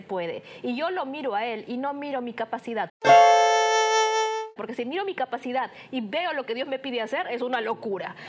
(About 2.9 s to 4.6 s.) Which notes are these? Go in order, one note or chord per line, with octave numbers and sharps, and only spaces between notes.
A4 C5 C#5 F5